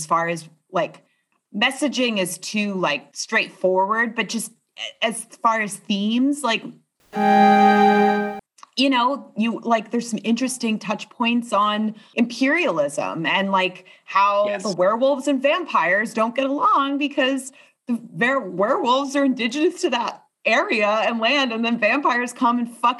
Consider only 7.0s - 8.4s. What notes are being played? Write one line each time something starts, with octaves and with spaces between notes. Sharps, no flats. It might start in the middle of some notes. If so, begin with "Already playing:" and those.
G#3 G5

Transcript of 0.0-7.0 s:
far as like messaging is too like straightforward, but just as far as themes, like